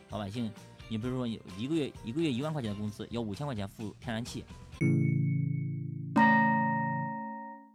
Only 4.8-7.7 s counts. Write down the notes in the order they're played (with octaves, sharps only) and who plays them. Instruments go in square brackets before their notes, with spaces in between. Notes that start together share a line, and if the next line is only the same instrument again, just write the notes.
[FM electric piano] A2 C#3 E3 [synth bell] C#7
[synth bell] A3 [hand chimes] C#4 A#5 A#6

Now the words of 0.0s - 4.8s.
老百姓，你比如说一个月一个月一万块钱的工资，要五千块钱付天然气，